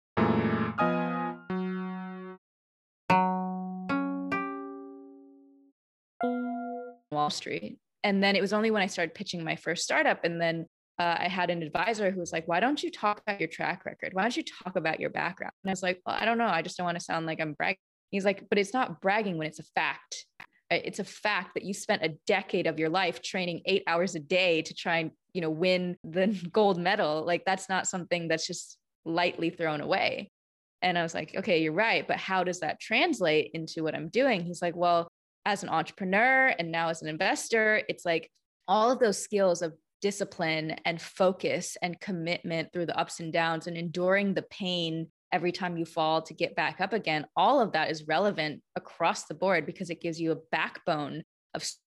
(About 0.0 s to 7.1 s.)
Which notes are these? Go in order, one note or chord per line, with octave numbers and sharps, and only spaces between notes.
F#2 A#2 E3 G#3 A3
F3 B3 D#5 G#5 D#6 F6
F#3
F#3
C#4
G4
B3 F5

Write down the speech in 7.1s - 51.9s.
Wall Street. And then it was only when I started pitching my first startup, and then uh, I had an advisor who was like, "Why don't you talk about your track record? Why don't you talk about your background?" And I was like, "Well, I don't know. I just don't want to sound like I'm bragging." He's like, "But it's not bragging when it's a fact. It's a fact that you spent a decade of your life training eight hours a day to try and you know win the gold medal. Like that's not something that's just lightly thrown away." And I was like, okay, you're right. But how does that translate into what I'm doing? He's like, well, as an entrepreneur and now as an investor, it's like all of those skills of discipline and focus and commitment through the ups and downs and enduring the pain every time you fall to get back up again. All of that is relevant across the board because it gives you a backbone of